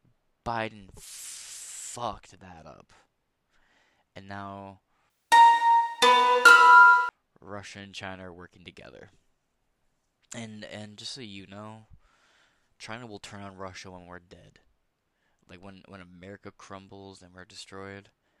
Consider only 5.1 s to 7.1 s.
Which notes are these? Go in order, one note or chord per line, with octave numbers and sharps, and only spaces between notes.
A#5
B3
B5 E6 F6